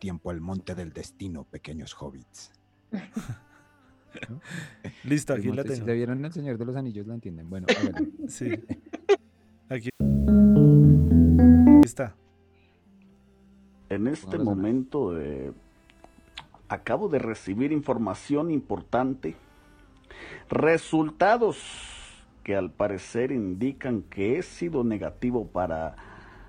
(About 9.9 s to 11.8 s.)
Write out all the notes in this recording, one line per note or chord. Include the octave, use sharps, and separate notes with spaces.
C#2
G#3
D3
E2
E2
B3
D4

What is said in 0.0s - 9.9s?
tiempo al monte del destino, pequeños hobbits. ¿No? Listo, aquí la monte- Si tengo. se vieron El Señor de los Anillos, la entienden. Bueno. Sí. Aquí